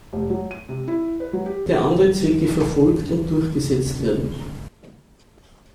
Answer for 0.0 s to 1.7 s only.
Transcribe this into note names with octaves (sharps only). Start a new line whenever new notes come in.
F1
F#3
D#7
C3
E4
B4
F#3
G4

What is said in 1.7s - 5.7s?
der andere Zwecke verfolgt und durchgesetzt werden.